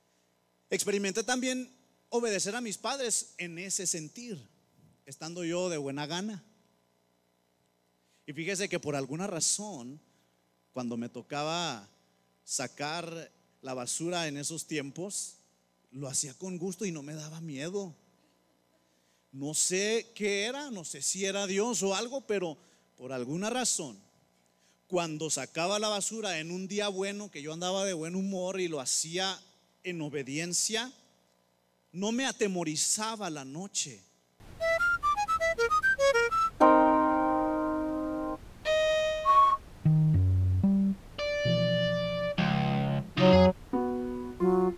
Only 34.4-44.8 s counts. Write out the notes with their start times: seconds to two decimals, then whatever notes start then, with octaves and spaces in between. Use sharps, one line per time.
34.60 E5
34.79 F6
35.03 D6
35.16 G#5
35.28 E6
35.40 E5
35.58 A#4
35.70 D#6
35.83 G6
35.98 C#5
36.14 A#4
36.31 E6
36.60 C4 D#4 A#4 G5
38.65 D#5
39.26 C#6
39.85 D#3
40.14 F#2
40.63 G3
41.19 D5
41.45 B2 E3 F3
42.38 C#2 F3 G#3
43.18 C#3 F#3 D#4 F4
43.33 F2 G#4 G#5
43.73 B3 F#4
44.40 F#3 F4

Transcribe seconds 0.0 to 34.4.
Experimenté también obedecer a mis padres en ese sentir, estando yo de buena gana. Y fíjese que por alguna razón, cuando me tocaba sacar la basura en esos tiempos, lo hacía con gusto y no me daba miedo. No sé qué era, no sé si era Dios o algo, pero por alguna razón, cuando sacaba la basura en un día bueno, que yo andaba de buen humor y lo hacía en obediencia, no me atemorizaba la noche